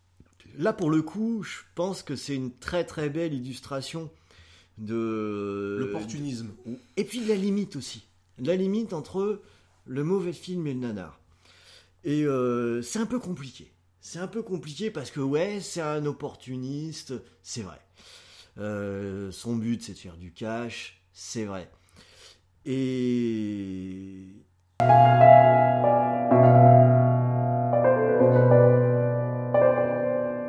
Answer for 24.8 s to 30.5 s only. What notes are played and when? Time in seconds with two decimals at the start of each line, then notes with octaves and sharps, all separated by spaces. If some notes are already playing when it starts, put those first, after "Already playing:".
Already playing: B2 E5 F5
24.89 G#5
25.05 F5
25.21 E5
25.84 D5
26.31 B2 E5
26.43 F5
26.55 E5
26.66 E5
27.73 D5
27.84 C5
27.96 A4
28.08 B4
28.20 B2 C5
28.35 B4
28.51 D5
29.54 D5
29.61 C5
29.77 D5